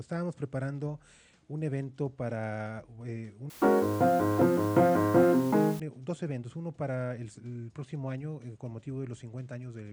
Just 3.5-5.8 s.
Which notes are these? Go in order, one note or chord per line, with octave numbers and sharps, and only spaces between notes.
G#3 C#4 F#4 A#4
G#2
F3 C4 F4
G#2
F3 C4 F4
G#2
F3 C4 F4
G#2
F3 C4 F4
C3
D#3 G#3